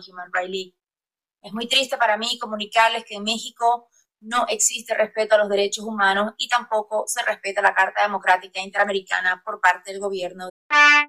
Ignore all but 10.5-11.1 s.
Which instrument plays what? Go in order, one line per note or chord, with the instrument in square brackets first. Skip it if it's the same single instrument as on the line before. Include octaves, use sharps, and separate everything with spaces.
[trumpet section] D4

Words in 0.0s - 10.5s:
Human Rights League. Es muy triste para mí comunicarles que en México no existe respeto a los derechos humanos y tampoco se respeta la Carta Democrática Interamericana por parte del gobierno